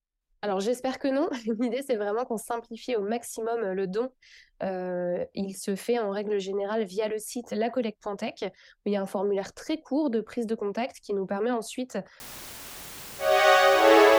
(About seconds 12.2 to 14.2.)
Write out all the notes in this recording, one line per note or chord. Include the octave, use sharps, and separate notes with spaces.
G4 C#5 D#5 F#5
E4 G#4 A4 C#5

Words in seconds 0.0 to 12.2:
Alors j'espère que non. L'idée c'est vraiment qu'on simplifie au maximum euh, le don. Euh, il se fait en règle générale via le site lacollecte.tech où il y a un formulaire très court de prise de contact qui nous permet ensuite